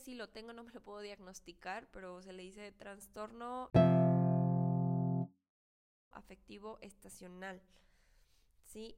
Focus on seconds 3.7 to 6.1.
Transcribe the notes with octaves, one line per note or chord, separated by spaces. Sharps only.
C3 F3 E5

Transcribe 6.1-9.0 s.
afectivo estacional. Sí,